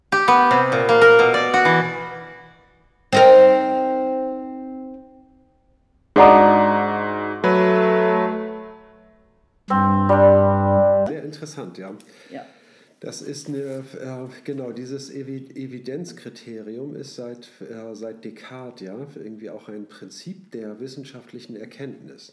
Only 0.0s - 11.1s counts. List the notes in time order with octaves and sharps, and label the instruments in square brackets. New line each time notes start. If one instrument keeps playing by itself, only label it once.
[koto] G4
B3
C3
A#2
A#3
A#4
B2
D5
F#4
E3
[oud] C4 D#4 A#4
[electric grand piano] G#2 F#4 [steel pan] D4 D5 D#5 [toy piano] G#4 F#5 A#5
[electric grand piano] F#3 B4 [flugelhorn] A3
[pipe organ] G2 [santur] C4
[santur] G3 D4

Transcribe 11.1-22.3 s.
Sehr interessant, ja. ja. Das ist eine, äh, genau, dieses Evi Evidenzkriterium ist seit, äh, seit Descartes ja irgendwie auch ein Prinzip der wissenschaftlichen Erkenntnis.